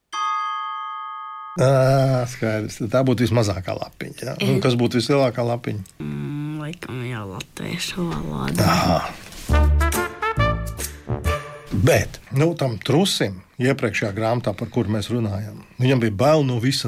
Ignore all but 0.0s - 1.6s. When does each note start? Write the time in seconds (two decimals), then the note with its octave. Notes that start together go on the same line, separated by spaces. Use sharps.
0.13 A5 C#6 D#6 G#6 C7 G7